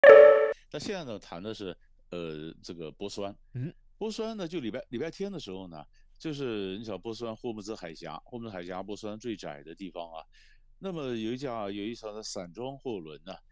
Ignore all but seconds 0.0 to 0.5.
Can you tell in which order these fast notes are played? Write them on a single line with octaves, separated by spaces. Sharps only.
C#5 D5 A4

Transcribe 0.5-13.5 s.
那现在呢谈的是呃这个波斯湾，嗯，波斯湾呢就礼拜礼拜天的时候呢，就是你想波斯湾霍姆兹海峡，霍姆兹海峡波斯湾最窄的地方啊，那么有一架有一艘的散装货轮呢，